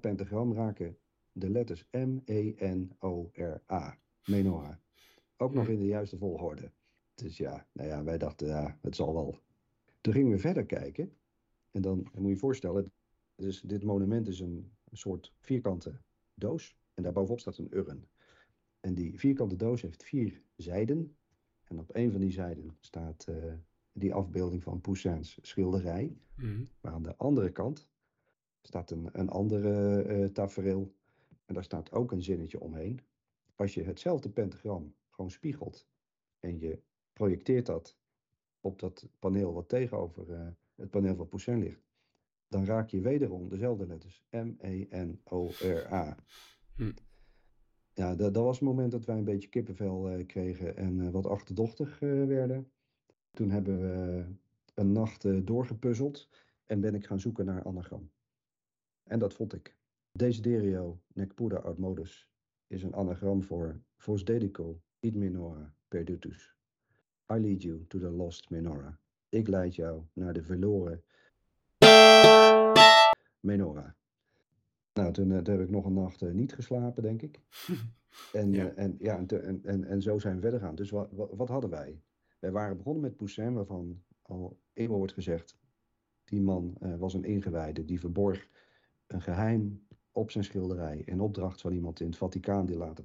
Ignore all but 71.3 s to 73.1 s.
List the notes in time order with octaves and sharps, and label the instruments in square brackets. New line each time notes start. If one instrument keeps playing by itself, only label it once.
[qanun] A3 D5 F5 [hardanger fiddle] E5 G5
[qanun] A3
[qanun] D5 A#5 [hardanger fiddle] E5 A5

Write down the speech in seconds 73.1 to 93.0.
menorah. Nou, toen, toen heb ik nog een nacht niet geslapen, denk ik. en, ja. en, ja, en, en, en, zo zijn we verder gaan. Dus wat, wat, wat hadden wij? Wij waren begonnen met Poussin, waarvan al eeuwen wordt gezegd... die man was een ingewijde, die verborg een geheim op zijn schilderij in opdracht van iemand in het Vaticaan die later